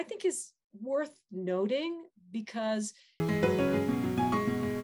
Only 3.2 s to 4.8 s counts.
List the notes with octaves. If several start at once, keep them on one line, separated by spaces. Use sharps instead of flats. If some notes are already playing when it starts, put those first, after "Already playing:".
Already playing: E3 G#4
G#3
F#3 B4
C#3 C#5
G#3 G#4
B2
F#3
B2 G#5
G#3 C#6
B2
G#3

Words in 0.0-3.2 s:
think is worth noting because